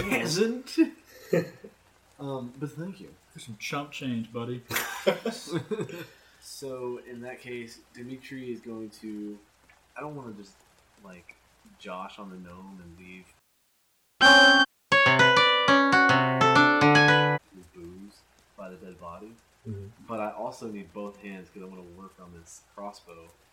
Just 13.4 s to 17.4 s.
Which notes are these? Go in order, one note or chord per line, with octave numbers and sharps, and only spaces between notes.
C4 C#4 G6
C#5
C3
B4
D5
C#4
F#4
C3
A4
D4
D3
G#5
B4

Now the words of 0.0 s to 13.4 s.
Peasant. Um, but thank you. For some chump change, buddy. so in that case, Dimitri is going to. I don't want to just like Josh on the gnome and leave